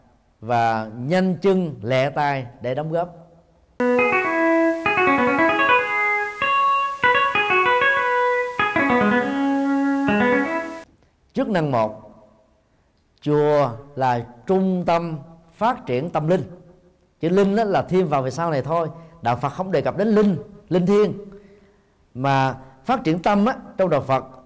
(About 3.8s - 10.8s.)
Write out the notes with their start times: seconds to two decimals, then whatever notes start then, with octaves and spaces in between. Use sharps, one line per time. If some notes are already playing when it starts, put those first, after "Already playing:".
Already playing: B3
3.99 G#4
4.12 F#4
4.25 E4
4.86 G#4
4.97 F#4
5.07 C#4
5.18 B3
5.27 C#4
5.39 E4
5.49 G#4
5.59 C#5
5.69 B4
5.79 G#4
6.42 C#5
7.04 B4
7.15 C#5
7.35 G#4
7.50 F#4
7.66 B4
7.81 C#5
7.97 B4
8.59 G#4
8.76 E4
8.79 C#4
8.90 B3
9.01 G#3
9.11 B3
9.21 C#4
10.08 G#3
10.20 B3
10.32 C#4
10.45 E4